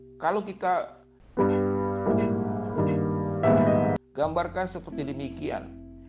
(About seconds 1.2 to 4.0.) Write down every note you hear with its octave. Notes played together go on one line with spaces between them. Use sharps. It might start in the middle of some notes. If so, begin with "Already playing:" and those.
G2 G3 B3
A#1 G#2 G3 A#3 E4
G2 D#3 A#3
A#1 G#2 D#3 G3 B3 E5
D#5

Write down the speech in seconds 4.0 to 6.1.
gambarkan seperti demikian.